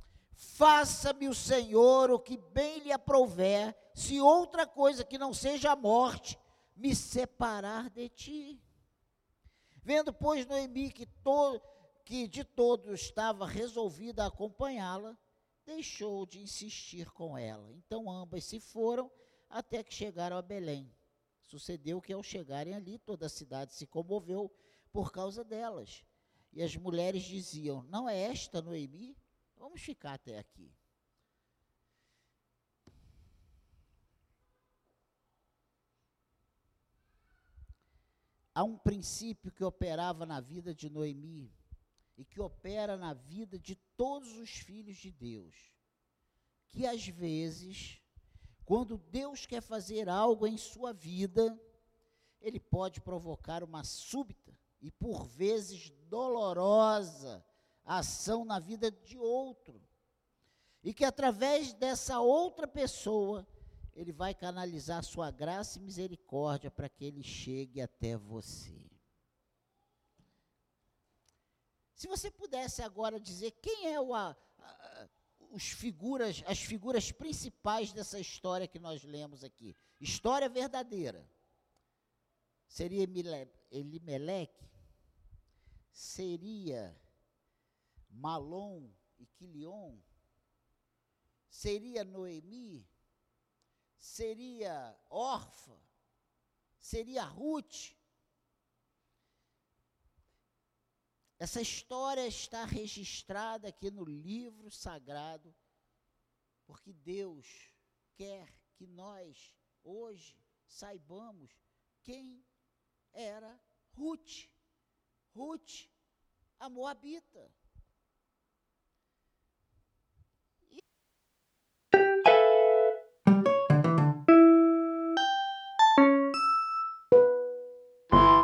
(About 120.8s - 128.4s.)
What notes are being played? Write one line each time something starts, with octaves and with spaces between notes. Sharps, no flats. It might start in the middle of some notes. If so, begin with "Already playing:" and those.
G4
A4 B4 E5 F5 G#5
G3
C#5
D3
E3
D3
E4
G5
A5
C#4
E6
B4
G1 E3 C6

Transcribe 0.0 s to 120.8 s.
Faça-me o Senhor o que bem lhe aprouver, se outra coisa que não seja a morte me separar de ti. Vendo, pois, Noemi que, to, que de todo estava resolvida a acompanhá-la, deixou de insistir com ela. Então ambas se foram até que chegaram a Belém. Sucedeu que ao chegarem ali, toda a cidade se comoveu por causa delas. E as mulheres diziam: Não é esta Noemi? Vamos ficar até aqui. há um princípio que operava na vida de Noemi e que opera na vida de todos os filhos de Deus. Que às vezes, quando Deus quer fazer algo em sua vida, ele pode provocar uma súbita e por vezes dolorosa ação na vida de outro. E que através dessa outra pessoa, ele vai canalizar sua graça e misericórdia para que ele chegue até você. Se você pudesse agora dizer quem é o, a, a, os figuras, as figuras principais dessa história que nós lemos aqui, história verdadeira, seria Elimeleque, seria Malom e Quilion, seria Noemi, seria órfã, seria Ruth. Essa história está registrada aqui no livro sagrado, porque Deus quer que nós, hoje, saibamos quem era Ruth. Ruth, a Moabita. E